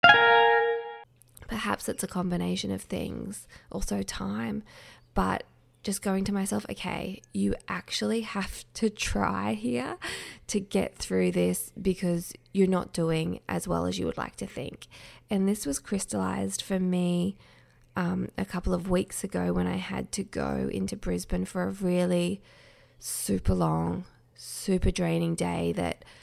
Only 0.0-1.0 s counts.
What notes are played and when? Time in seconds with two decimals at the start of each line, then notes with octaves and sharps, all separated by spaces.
0.04 F5
0.09 G#5
0.14 A#4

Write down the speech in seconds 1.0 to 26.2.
Perhaps it's a combination of things, also time, but just going to myself, okay, you actually have to try here to get through this because you're not doing as well as you would like to think. And this was crystallized for me um, a couple of weeks ago when I had to go into Brisbane for a really super long super draining day that